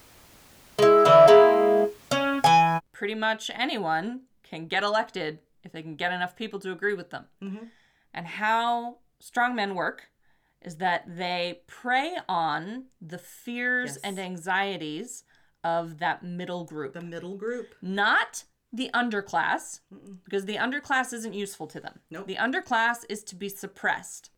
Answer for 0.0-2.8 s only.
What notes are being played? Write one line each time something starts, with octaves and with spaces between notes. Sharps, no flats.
G#3 E4
D3 E3 E4 E5
G#3 A#3 E4
C#4
E3 G#5